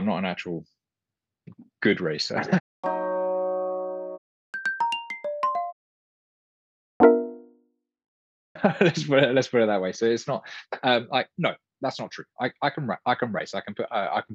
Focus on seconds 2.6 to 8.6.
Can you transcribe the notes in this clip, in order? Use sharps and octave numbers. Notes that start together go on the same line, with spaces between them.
F#3 D#4
G6
G6
A#5
F7
C7
D5
C6
F5
B3 D4 F4 A#4 E5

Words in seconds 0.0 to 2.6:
not an actual good racer.